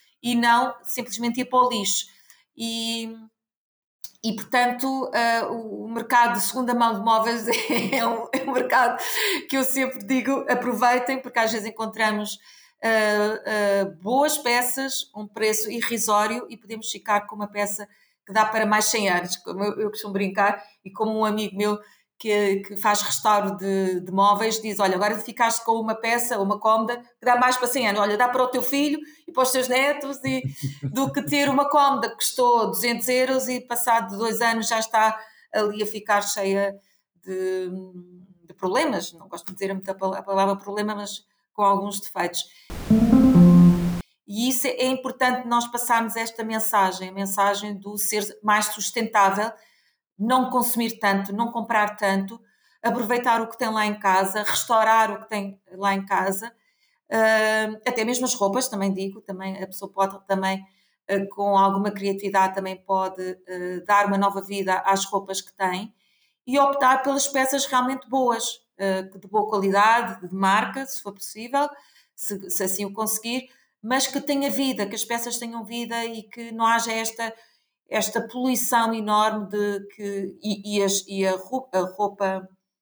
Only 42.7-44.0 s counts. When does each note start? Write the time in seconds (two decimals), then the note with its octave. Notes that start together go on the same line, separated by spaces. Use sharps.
42.90 A3
43.01 A#3
43.12 C4
43.23 C4
43.34 F3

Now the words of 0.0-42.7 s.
e não simplesmente ir para o lixo. E, e, portanto, uh, o mercado de segunda mão de móveis é um, é um, mercado que eu sempre digo aproveitem, porque às vezes encontramos uh, uh, boas peças, um preço irrisório e podemos ficar com uma peça que dá para mais 100 anos, como eu, eu costumo brincar, e como um amigo meu que, que faz restauro de, de, móveis, diz: Olha, agora ficaste com uma peça, uma cómoda, que dá mais para 100 anos. Olha, dá para o teu filho e para os teus netos, e, do que ter uma cómoda que custou 200 euros e passado dois anos já está ali a ficar cheia de, de problemas. Não gosto de dizer a palavra problema, mas com alguns defeitos.